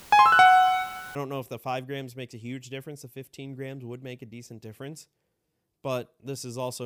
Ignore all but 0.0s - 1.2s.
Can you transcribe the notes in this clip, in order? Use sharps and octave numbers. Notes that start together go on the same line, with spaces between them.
G#5
C6
E6
F#6
F#5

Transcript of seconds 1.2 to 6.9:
don't know if the 5 grams makes a huge difference. The 15 grams would make a decent difference. But this is also